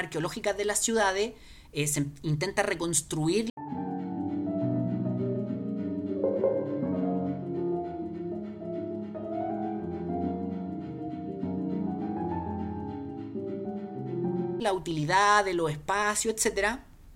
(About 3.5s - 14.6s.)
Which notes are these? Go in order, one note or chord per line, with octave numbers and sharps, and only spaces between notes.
D3 A5
G#5
F#2
G5
A2 F#5
A2
G2
G2
F#3 E5
B2
F#3
G#2
B2 D#5
G3
G#3
F#2
G#3
G2
E3
G3
C#5
A2 C5
C#5
G3 C5
D3
D3
F#2 C#5
D#5
F#2 F5
C#3
C#3
F3
F3
E2 F5
E2
G#2
F3
G#3 D#5
A2
F3 E5
G#2
G#3
E3
D#5
A2 E5
A2 F5
F#5
G#3 G5
G#3
F2
F2
F#2 F5
F#2
G#3
E2
D#3
C3
D#3 F5
F#2
G3
F#2
D#3
G#3
E3 F#5
G#2 G5
F2 G#5
F2 A5
G#3 G5
G#2
C#3
C#3
A2
A2
G3
G3
G#3 F#5
E3
C3
F3
F#3 G5
F#3